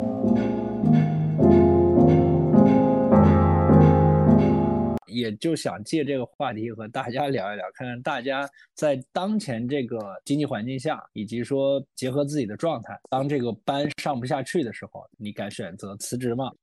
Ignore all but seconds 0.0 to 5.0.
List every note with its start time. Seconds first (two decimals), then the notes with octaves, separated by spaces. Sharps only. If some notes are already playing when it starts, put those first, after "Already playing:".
Already playing: A#1 G#2 G#3 C4
0.23 C2 A#2 G#3
0.81 G#2 D#3 A#3
1.38 F2 C3 F3 G#3 F4
1.96 F1 F2 D#3 A#3 F4
2.53 C2 A#2 G#3 C4
3.11 F2 D#3 G#3 F4 C5
3.69 F2 D#3 G#3 C4
4.26 C2 A#2 G#3